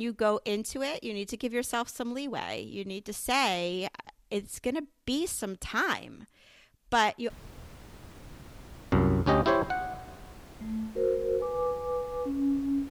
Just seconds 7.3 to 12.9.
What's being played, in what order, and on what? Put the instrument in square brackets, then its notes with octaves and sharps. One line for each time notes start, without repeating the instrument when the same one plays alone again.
[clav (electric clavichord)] C2 F#2
D2 C#4 G4 D#5
E4 G4 C5 C#5
F#5
[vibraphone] A3
F#4 A#4 C5
B4 G#5 D6
C#4